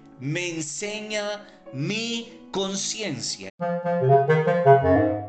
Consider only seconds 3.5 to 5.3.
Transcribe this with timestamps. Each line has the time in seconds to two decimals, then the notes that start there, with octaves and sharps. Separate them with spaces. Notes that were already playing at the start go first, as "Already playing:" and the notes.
3.61 F3
3.85 F3
4.01 C3
4.09 C#3
4.29 D#3
4.47 F3
4.66 C#3
4.83 F#2
4.95 G#2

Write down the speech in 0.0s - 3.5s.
me enseña mi conciencia.